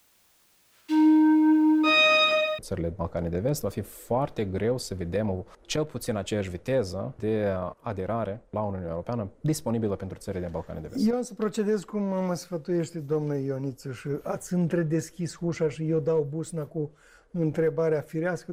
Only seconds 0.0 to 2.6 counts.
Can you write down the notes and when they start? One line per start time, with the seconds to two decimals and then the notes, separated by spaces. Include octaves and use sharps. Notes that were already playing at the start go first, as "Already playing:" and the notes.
0.89 D#4
1.85 D#5 D#6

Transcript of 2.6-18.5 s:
țările Balcanii de Vest, va fi foarte greu să vedem o, cel puțin aceeași viteză de aderare la Uniunea Europeană disponibilă pentru țările din Balcanii de Vest. Eu am să procedez cum mă sfătuiește domnul Ioniță și ați întredeschis ușa și eu dau busna cu întrebarea firească